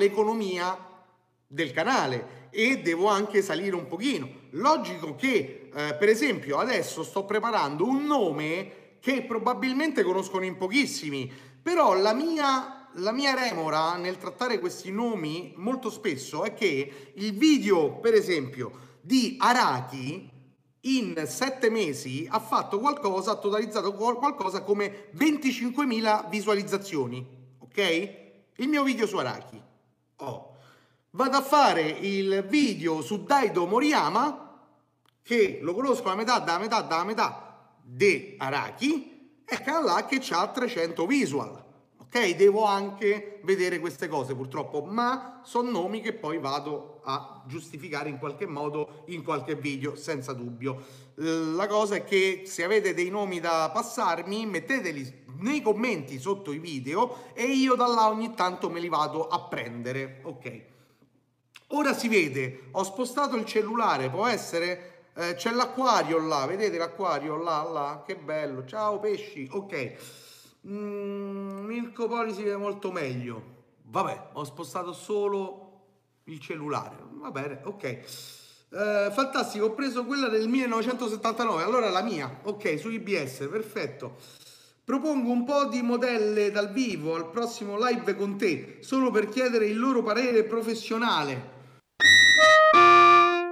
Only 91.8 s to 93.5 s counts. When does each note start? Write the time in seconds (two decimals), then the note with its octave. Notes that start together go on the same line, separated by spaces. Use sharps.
92.00 A#6 B6
92.39 D#5
92.73 F4 D6